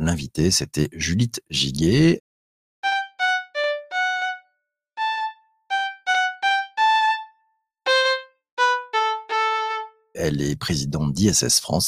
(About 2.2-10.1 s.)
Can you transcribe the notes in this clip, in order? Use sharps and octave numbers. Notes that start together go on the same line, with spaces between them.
G5
F#5
D5
F#5
A5
G5
F#5
G5
A5
C5
B4
A4
A4